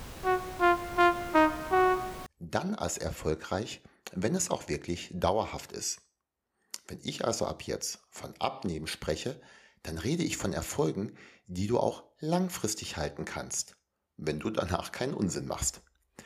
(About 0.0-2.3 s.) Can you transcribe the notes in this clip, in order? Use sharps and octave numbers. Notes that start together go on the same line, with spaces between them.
F#4
F4
F4
D#4
F#4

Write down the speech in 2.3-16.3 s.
dann als erfolgreich, wenn es auch wirklich dauerhaft ist. Wenn ich also ab jetzt von Abnehmen spreche, dann rede ich von Erfolgen, die du auch langfristig halten kannst, wenn du danach keinen Unsinn machst.